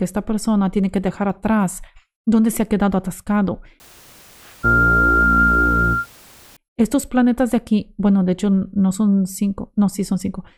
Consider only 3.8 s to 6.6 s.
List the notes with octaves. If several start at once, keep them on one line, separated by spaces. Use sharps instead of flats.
A#1 F6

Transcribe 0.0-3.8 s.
que esta persona tiene que dejar atrás donde se ha quedado atascado.